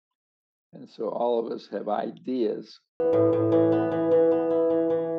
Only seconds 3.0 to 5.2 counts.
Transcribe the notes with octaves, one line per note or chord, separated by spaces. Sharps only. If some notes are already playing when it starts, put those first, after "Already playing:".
Already playing: E3 B3
A2
A2
E3
B3
E3
E3
B3
E4
E3
E3